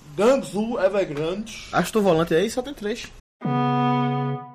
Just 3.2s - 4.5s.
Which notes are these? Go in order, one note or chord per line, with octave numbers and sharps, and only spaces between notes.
C#3 B3